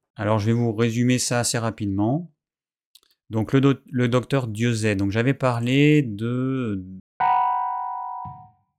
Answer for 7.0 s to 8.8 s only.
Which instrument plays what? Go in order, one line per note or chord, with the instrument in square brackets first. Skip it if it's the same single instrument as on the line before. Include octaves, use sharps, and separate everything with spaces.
[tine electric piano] F#5 G5 A#5 B5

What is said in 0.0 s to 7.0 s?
Alors je vais vous résumer ça assez rapidement. Donc le, le docteur Dieuzed, donc j'avais parlé de,